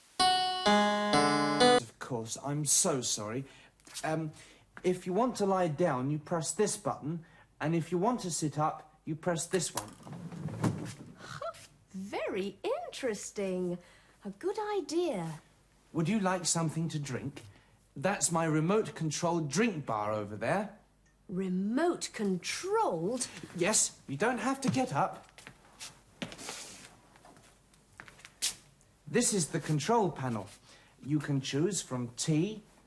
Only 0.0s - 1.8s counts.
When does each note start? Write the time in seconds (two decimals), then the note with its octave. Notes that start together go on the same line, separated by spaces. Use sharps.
0.20 F#4
0.66 G#3
1.13 D3
1.61 B3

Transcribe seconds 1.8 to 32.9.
of course. I'm so sorry. Um, if you want to lie down, you press this button, and if you want to sit up, you press this one. Very interesting. A good idea. Would you like something to drink? That's my remote controlled drink bar over there. Remote controlled? Yes, you don't have to get up. This is the control panel. You can choose from tea,